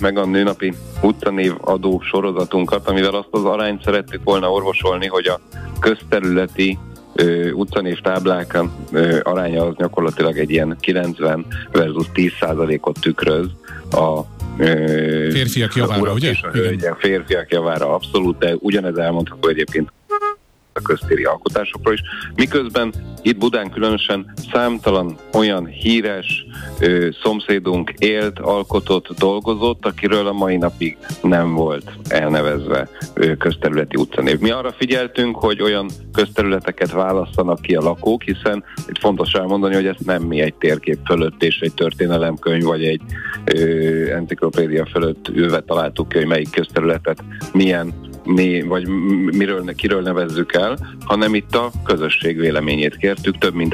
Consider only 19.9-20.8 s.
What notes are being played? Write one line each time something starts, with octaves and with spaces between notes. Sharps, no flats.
G#4
G#4